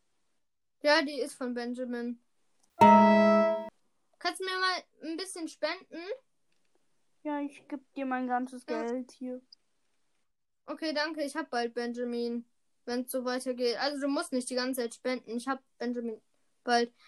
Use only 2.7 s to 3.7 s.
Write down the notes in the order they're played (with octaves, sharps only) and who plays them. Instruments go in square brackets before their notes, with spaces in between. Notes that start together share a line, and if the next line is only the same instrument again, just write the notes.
[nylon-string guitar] G#3 [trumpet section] E4 E5 [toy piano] A#5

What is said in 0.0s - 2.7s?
Ja, die ist von Benjamin.